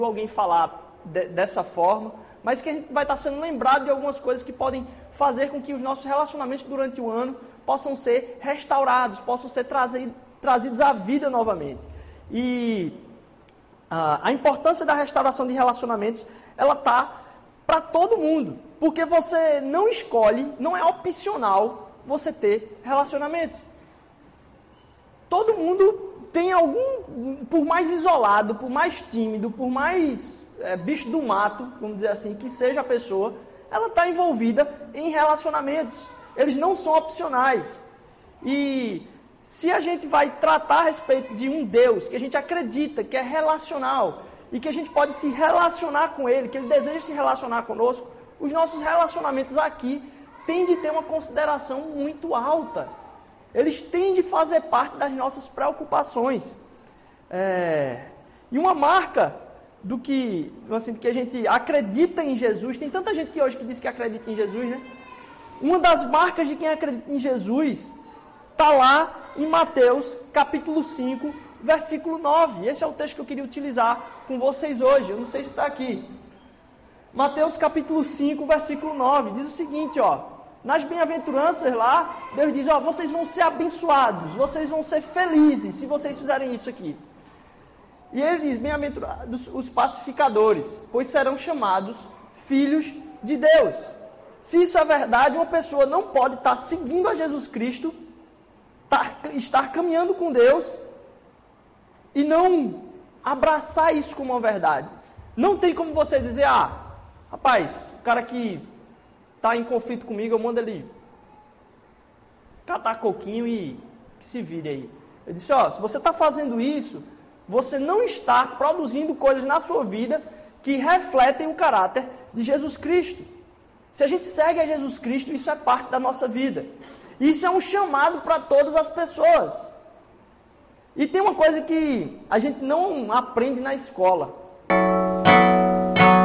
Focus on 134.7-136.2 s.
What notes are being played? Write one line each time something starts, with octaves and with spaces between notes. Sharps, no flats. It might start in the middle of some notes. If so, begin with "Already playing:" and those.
Already playing: F#3 C#4 E4 A4
F#3 B3 E4 A4
F#3 B3 A4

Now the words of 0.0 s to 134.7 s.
alguém falar de, dessa forma, mas que a gente vai estar tá sendo lembrado de algumas coisas que podem fazer com que os nossos relacionamentos durante o ano possam ser restaurados, possam ser trazidos, à vida novamente. E ah, a importância da restauração de relacionamentos, ela está para todo mundo, porque você não escolhe, não é opcional você ter relacionamentos. Todo mundo tem algum, por mais isolado, por mais tímido, por mais é, bicho do mato, vamos dizer assim, que seja a pessoa, ela está envolvida em relacionamentos. Eles não são opcionais. E se a gente vai tratar a respeito de um Deus que a gente acredita que é relacional e que a gente pode se relacionar com Ele, que Ele deseja se relacionar conosco, os nossos relacionamentos aqui têm de ter uma consideração muito alta. Eles têm de fazer parte das nossas preocupações. É... E uma marca do que, assim, que a gente acredita em Jesus. Tem tanta gente que hoje que diz que acredita em Jesus, né? Uma das marcas de quem acredita em Jesus está lá em Mateus capítulo 5, versículo 9. Esse é o texto que eu queria utilizar com vocês hoje. Eu não sei se está aqui. Mateus capítulo 5, versículo 9. Diz o seguinte, ó. Nas bem-aventuranças lá, Deus diz, ó, vocês vão ser abençoados, vocês vão ser felizes se vocês fizerem isso aqui. E ele diz: Bem-aventurados os pacificadores, pois serão chamados filhos de Deus. Se isso é verdade, uma pessoa não pode estar seguindo a Jesus Cristo, estar caminhando com Deus e não abraçar isso como uma verdade. Não tem como você dizer: Ah, rapaz, o cara que está em conflito comigo, eu mando ele catar coquinho e que se vire aí. Eu disse: Ó, se você está fazendo isso você não está produzindo coisas na sua vida que refletem o caráter de Jesus Cristo. Se a gente segue a Jesus Cristo, isso é parte da nossa vida. Isso é um chamado para todas as pessoas. E tem uma coisa que a gente não aprende na escola,